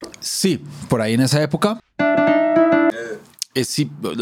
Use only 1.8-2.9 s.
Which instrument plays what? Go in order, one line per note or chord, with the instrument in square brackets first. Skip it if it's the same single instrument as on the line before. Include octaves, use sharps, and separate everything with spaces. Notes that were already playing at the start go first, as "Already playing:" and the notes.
[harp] D4 [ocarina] E5
[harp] D4
D#4
E4
D4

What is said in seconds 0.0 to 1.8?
Sí, por ahí en esa época.